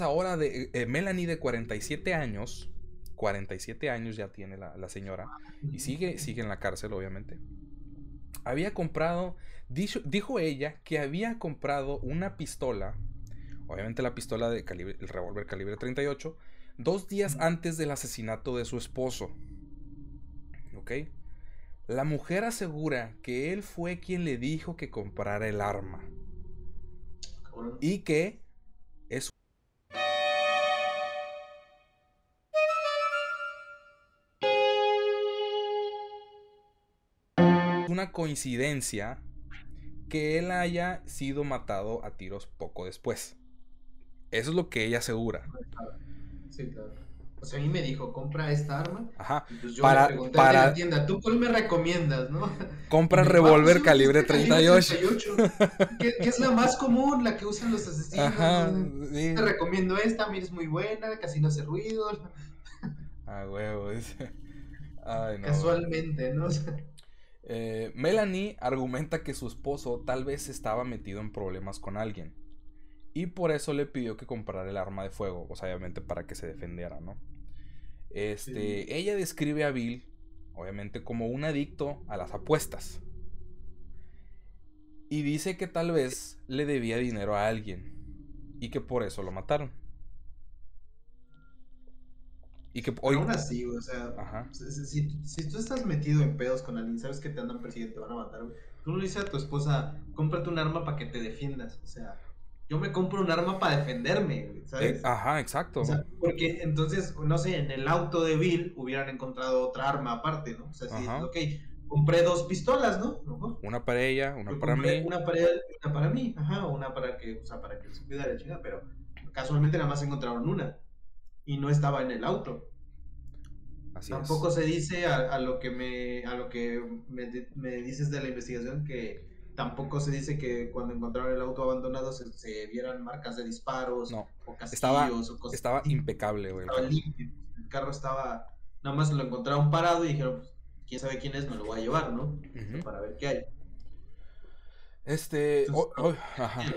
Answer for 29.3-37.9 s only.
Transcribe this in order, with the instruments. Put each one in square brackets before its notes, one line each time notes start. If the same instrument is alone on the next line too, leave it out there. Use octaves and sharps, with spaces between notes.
[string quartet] D5 D#5 F#5 C#6
[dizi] D#5
E6
D5
E6
F6
[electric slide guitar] G#4 [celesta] C5
[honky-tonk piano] F3